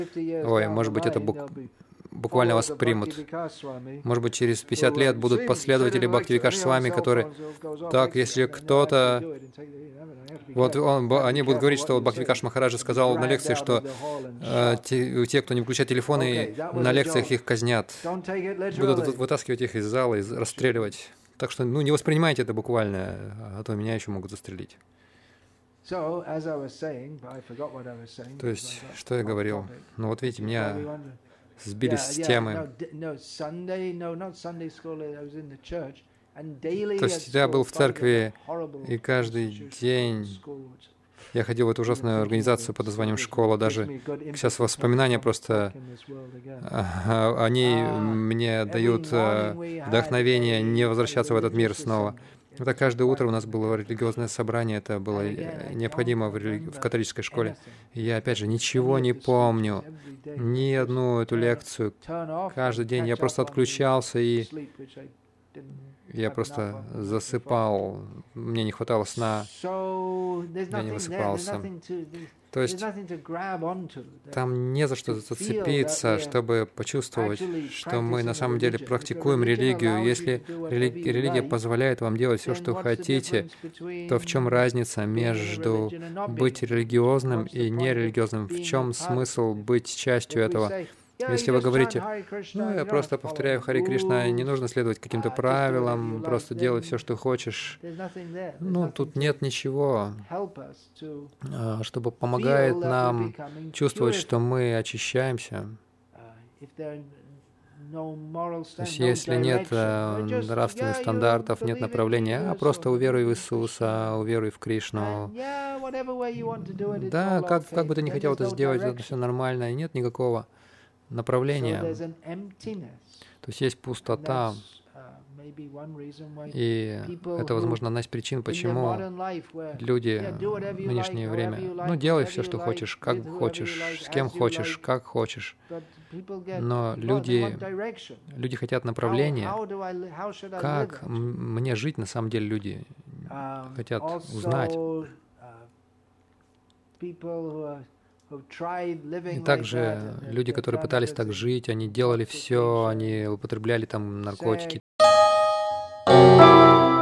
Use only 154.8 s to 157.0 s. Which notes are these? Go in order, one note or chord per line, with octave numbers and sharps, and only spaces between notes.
D#5 G#5
F#2 C3
E4 D6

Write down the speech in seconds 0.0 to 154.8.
Ой, может быть, это бук буквально вас примут. Может быть, через 50 лет будут последователи Бхактивикаш с вами, которые... Так, если кто-то... Вот он, они будут говорить, что вот Бхактивикаш Махараджа сказал на лекции, что э, те, те, кто не включает телефоны, на лекциях их казнят. Будут вытаскивать их из зала и расстреливать. Так что, ну, не воспринимайте это буквально, а то меня еще могут застрелить. То есть, что я говорил? Ну вот видите, меня сбили с темы. То есть я был в церкви, и каждый день я ходил в эту ужасную организацию под названием «Школа». Даже сейчас воспоминания просто, они мне дают э, вдохновение не возвращаться в этот мир снова. Это каждое утро у нас было религиозное собрание, это было э, необходимо в, рели... в католической школе. И я, опять же, ничего не помню, ни одну эту лекцию. Каждый день я просто отключался и я просто засыпал, мне не хватало сна, я не высыпался. То есть там не за что зацепиться, чтобы почувствовать, что мы на самом деле практикуем религию. Если религия позволяет вам делать все, что хотите, то в чем разница между быть религиозным и нерелигиозным? В чем смысл быть частью этого? Если вы говорите, ну, я просто повторяю Хари Кришна, не нужно следовать каким-то правилам, просто делай все, что хочешь. Ну, тут нет ничего, а, чтобы помогает нам чувствовать, что мы очищаемся. То есть если нет э, нравственных стандартов, нет направления, а просто уверуй в Иисуса, уверуй в Кришну. Да, как, как бы ты ни хотел это сделать, это все нормально, и нет никакого направления. То есть есть пустота, и это, возможно, одна из причин, почему люди в нынешнее время, ну, делай все, что хочешь, как хочешь, с кем хочешь, как хочешь. Но люди, люди хотят направления. Как мне жить, на самом деле, люди um, хотят узнать. И также люди, которые пытались так жить, они делали все, они употребляли там наркотики и